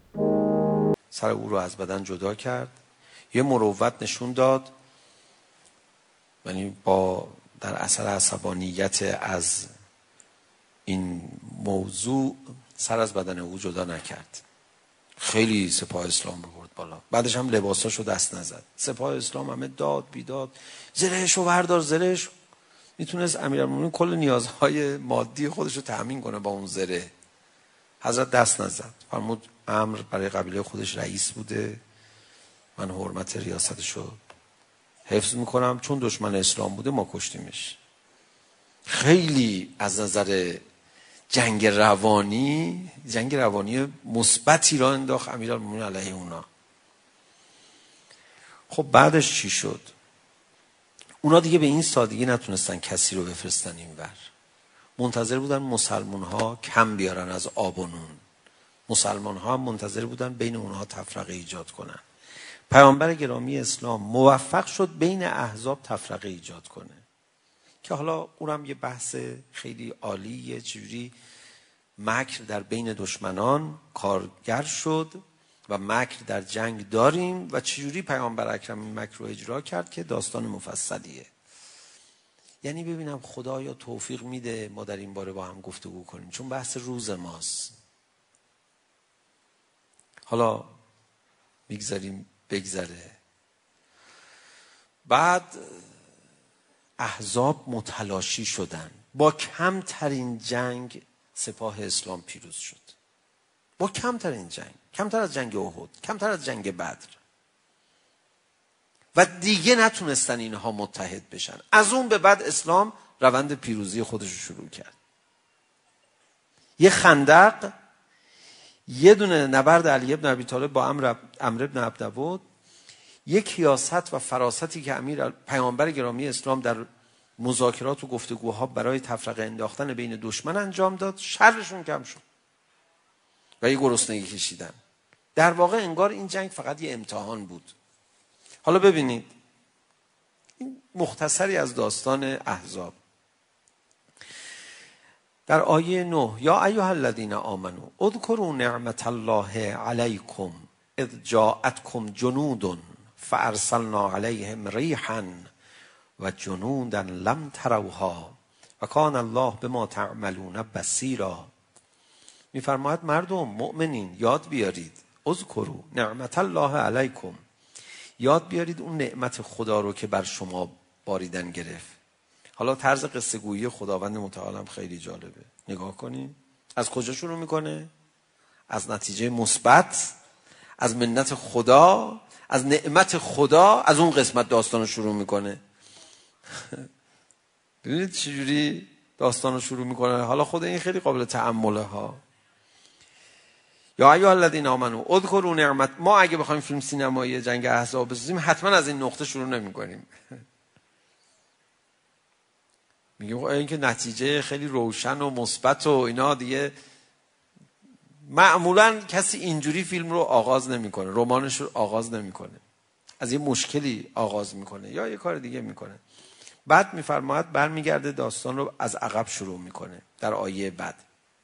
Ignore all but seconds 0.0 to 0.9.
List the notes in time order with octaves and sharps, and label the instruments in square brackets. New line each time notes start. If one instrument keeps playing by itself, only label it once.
[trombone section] D#2 D#3 G#3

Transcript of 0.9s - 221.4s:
سر او رو از بدن جدا کرد. یه مروت نشون داد. یعنی با در اثر عصبانیت از این موضوع سر از بدن او جدا نکرد. خیلی سپاه اسلام رو برد بالا. بعدش هم لباساشو دست نزد. سپاه اسلام همه داد بیداد. زرهشو بردار زرهشو. میتونست امیرالمومنین کل نیازهای مادی خودش رو تأمین کنه با اون زره. حضرت دست نزد. فرمود امر برای قبیله خودش رئیس بوده. من حرمت ریاستش رو حفظ میکنم. چون دشمن اسلام بوده ما کشتیمش. خیلی از نظر جنگ روانی جنگ روانی مثبتی را انداخت امیرالمومنین علیه اونا. خب بعدش چی شد؟ اونا دیگه به این سادگی نتونستن کسی رو بفرستن این ور. منتظر بودن مسلمان ها کم بیارن از آب و نون. مسلمان ها هم منتظر بودن بین اونها تفرقه ایجاد کنن. پیامبر گرامی اسلام موفق شد بین احزاب تفرقه ایجاد کنه. که حالا اونم یه بحث خیلی عالی یه جوری مکر در بین دشمنان کارگر شد. و مکر در جنگ داریم و چجوری پیامبر اکرم این مکر رو اجرا کرد که داستان مفصلیه. یعنی ببینم خدا یا توفیق میده ما در این باره با هم گفتگو کنیم. چون بحث روز ماست. حالا میگذاریم بگذره. بعد احزاب متلاشی شدن. با کمترین جنگ سپاه اسلام پیروز شد. با کمترین جنگ. کمتر از جنگ احد کمتر از جنگ بدر و دیگه نتونستن اینها متحد بشن از اون به بعد اسلام روند پیروزی خودش رو شروع کرد یه خندق یه دونه نبرد علی ابن ابی طالب با امر امر ابن عبدود یک کیاست و فراستی که امیر پیامبر گرامی اسلام در مذاکرات و گفتگوها برای تفرقه انداختن بین دشمن انجام داد شرشون کم شد و یه گرسنگی کشیدن. در واقع انگار این جنگ فقط یه امتحان بود. حالا ببینید این مختصری از داستان احزاب. در آیه 9 یا ایها الذین آمنو اذکروا نعمت الله علیکم اذ جاءتکم جنود فارسلنا علیهم ریحا و جنودا لم تروها و کان الله بما تعملون بصیرا. میفرماید مردم مؤمنین یاد بیارید اذکروا نعمت الله علیکم یاد بیارید اون نعمت خدا رو که بر شما باریدن گرفت حالا طرز قصه گویی خداوند متعالم خیلی جالبه نگاه کنیم از کجا شروع میکنه از نتیجه مثبت از منت خدا از نعمت خدا از اون قسمت داستان رو شروع میکنه ببینید چجوری داستان رو شروع میکنه حالا خود این خیلی قابل تأمله ها یا ایها الذین آمنو اذکروا نعمت ما اگه بخوایم فیلم سینمایی جنگ احزاب بسازیم حتما از این نقطه شروع نمی‌کنیم. میگه این که نتیجه خیلی روشن و مثبت و اینا دیگه. معمولا کسی اینجوری فیلم رو آغاز نمی‌کنه رمانش رو آغاز نمی‌کنه. از یه مشکلی آغاز می‌کنه یا یه کار دیگه می‌کنه. بعد میفرماید برمیگرده داستان رو از عقب شروع می‌کنه در آیه بعد.